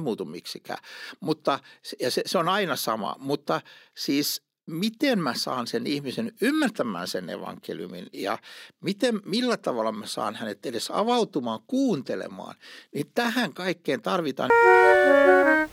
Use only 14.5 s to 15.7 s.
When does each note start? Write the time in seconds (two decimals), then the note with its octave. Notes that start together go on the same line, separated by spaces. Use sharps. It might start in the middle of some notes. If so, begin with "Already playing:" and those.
Already playing: A#4
14.62 F#4
14.83 D5
15.03 C#4
15.24 F#4
15.44 D#4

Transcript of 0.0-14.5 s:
muutu miksikään, mutta, ja se, se on aina sama, mutta siis miten mä saan sen ihmisen ymmärtämään sen evankeliumin ja miten, millä tavalla mä saan hänet edes avautumaan, kuuntelemaan, niin tähän kaikkeen tarvitaan